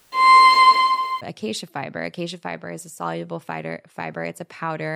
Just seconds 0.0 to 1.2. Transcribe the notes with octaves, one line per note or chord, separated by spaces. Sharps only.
C6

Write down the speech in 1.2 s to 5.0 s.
acacia fiber. Acacia fiber is a soluble fiber fiber. It's a powder